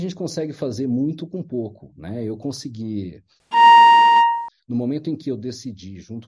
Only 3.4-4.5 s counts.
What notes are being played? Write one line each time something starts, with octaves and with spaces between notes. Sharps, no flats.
A#5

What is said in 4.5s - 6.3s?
no momento em que eu decidi, junto